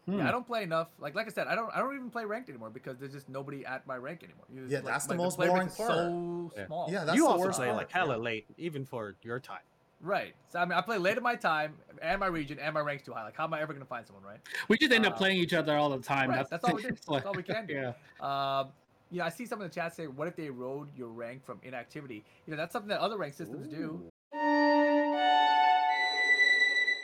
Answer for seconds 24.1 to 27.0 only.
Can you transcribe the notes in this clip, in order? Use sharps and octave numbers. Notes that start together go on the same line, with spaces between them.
D4 A#5
F#5 A5
B6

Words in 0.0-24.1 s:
Yeah, Hmm. I don't play enough. Like like I said, I don't I don't even play ranked anymore because there's just nobody at my rank anymore. You just- Yeah, like- that's the like most player boring part. So Yeah. small. Yeah, that's you the also worst play part, like hella yeah. late, even for your time. Right. So I mean, I play late in my time and my region and my rank's too high. Like, how am I ever gonna find someone, right? We just end up Uh, playing each other all the time. right, that's all we do. That's all we can do. Yeah. Um, you know, I see some in the chat say, "What if they erode your rank from inactivity?" You know, that's something that other rank systems do.